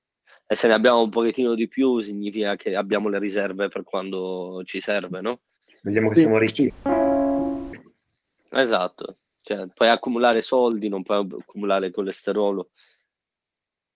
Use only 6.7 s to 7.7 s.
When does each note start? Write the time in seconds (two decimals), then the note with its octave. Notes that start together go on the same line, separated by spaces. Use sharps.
6.86 C#4
6.89 F4
6.92 E4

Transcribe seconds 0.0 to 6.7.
E se ne abbiamo un pochettino di più, significa che abbiamo le riserve per quando ci serve, no? Vediamo che Sì, siamo ricchi.